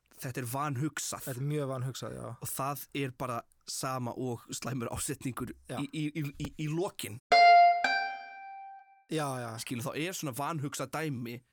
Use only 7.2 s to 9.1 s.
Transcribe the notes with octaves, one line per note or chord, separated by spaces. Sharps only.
F5
G5